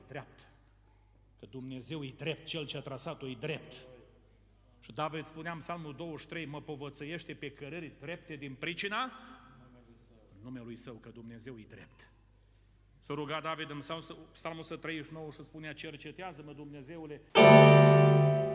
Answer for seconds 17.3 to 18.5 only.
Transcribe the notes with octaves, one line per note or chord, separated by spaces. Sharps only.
D2 G3 G4 A4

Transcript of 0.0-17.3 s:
dreaptă. Că Dumnezeu e drept, Cel ce a trasat-o e drept. Și David spunea în Psalmul 23, mă povățăiește pe cărări drepte din pricina numele lui Său, că Dumnezeu e drept. S-a rugat David în Psalmul 139 și spunea, cercetează-mă Dumnezeule